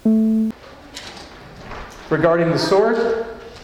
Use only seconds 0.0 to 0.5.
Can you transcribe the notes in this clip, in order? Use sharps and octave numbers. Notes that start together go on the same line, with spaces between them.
A3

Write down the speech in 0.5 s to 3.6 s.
Regarding the sword,